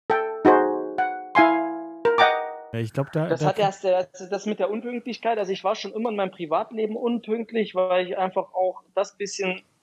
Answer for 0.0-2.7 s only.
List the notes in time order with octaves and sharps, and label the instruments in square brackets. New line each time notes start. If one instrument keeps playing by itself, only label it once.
[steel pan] A4 G5
D#4 F#4 G#4 C5
F#5
E4 F5 G#5 C6
A#4
D#5 F#5 G5 A#5 D6